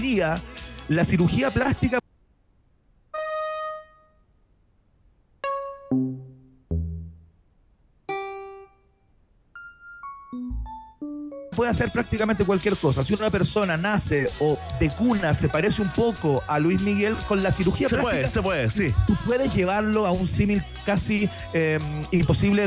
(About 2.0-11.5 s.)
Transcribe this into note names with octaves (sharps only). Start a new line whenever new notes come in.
D#5
C#5
C3
E2
G4
F6
C#6
B3
A1
A5
D4
C#5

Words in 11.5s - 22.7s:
puede hacer prácticamente cualquier cosa. Si una persona nace o de cuna se parece un poco a Luis Miguel, con la cirugía se plástica. Se puede, se puede, sí. Tú puedes llevarlo a un símil casi em, imposible